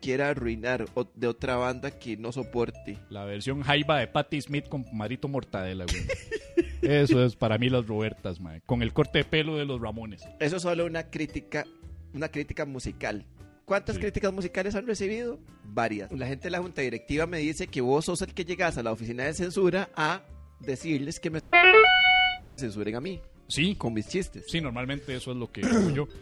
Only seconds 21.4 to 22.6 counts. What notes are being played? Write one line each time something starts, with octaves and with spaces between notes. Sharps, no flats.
F4
F#4
A4
F#5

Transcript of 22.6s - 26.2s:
censuren a mí Sí, con mis chistes. Sí, normalmente eso es lo que hago yo.